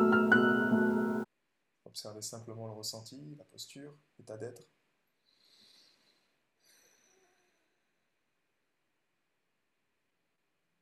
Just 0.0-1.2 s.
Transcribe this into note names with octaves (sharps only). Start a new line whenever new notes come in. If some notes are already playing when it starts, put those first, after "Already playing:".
Already playing: B2 F#3 A3 E6 F6
F6
B2 F#6
F#3 A3